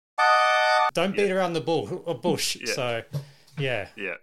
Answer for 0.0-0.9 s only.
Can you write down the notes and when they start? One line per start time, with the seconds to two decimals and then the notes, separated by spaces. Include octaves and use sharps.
0.19 D#5 F#5 A5 D6